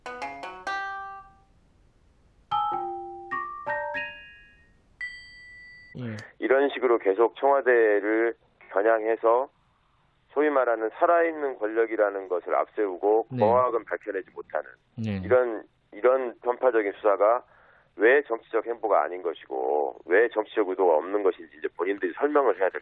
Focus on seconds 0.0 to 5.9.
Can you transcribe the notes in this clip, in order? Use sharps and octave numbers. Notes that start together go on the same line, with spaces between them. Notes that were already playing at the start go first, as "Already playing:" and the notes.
B3
C#3
F#3
G4
G#5 A5 D#6 E6 G7
F4 G5
C#6 D6 A#6
D5 A5 A#5 G6 A#6
G#6 A#6 D#7 F7
B6